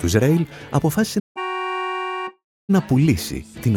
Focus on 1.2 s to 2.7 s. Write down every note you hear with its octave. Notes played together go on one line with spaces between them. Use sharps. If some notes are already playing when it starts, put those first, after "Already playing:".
F#4 G5 A#5